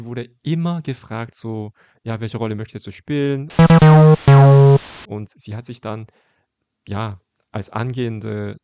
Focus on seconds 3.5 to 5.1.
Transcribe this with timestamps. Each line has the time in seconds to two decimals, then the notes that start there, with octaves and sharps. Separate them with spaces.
3.59 E3
3.70 E3
3.82 D#3
4.28 C#3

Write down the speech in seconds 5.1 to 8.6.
Und sie hat sich dann, ja, als angehende